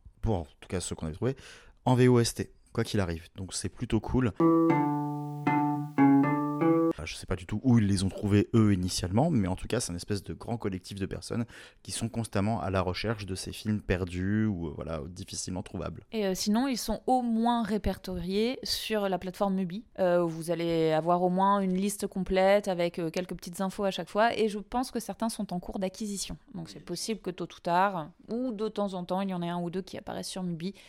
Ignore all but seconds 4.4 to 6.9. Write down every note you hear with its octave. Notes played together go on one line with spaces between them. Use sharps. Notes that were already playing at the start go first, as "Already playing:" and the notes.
Already playing: E3
D3
D3
C#3
D3
E3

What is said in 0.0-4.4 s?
pour en tout cas ceux qu'on a trouvés, en VOST. Quoi qu'il arrive. Donc c'est plutôt cool.